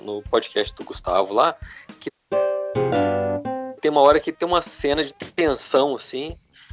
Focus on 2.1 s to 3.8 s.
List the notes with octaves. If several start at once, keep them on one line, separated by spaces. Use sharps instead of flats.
G4 C5 D5
E2 C3 F3 G#4
G2 B3 D4 F#4 B4 F5
C4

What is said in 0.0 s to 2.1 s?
no, podcast do Gustavo lá, que